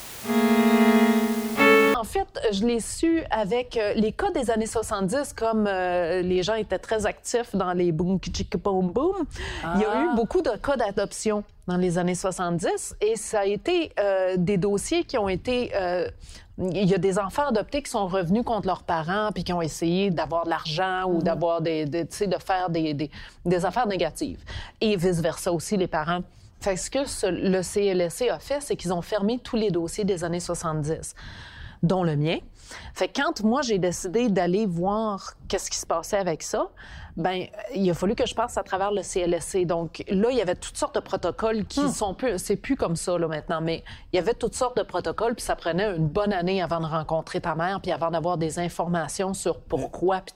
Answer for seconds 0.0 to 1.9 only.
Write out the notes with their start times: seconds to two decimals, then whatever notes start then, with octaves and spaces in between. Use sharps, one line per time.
0.24 A3 A#3 G#4
1.56 G#3 C#4 A4